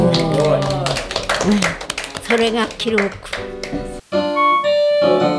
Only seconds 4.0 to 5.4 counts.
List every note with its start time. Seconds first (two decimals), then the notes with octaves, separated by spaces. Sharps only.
4.12 D4 F4 D5
4.36 C#6
4.64 D5 A#5
5.02 D2 F3 C#4
5.20 D3 F3 F#5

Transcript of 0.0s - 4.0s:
なってそれが記録、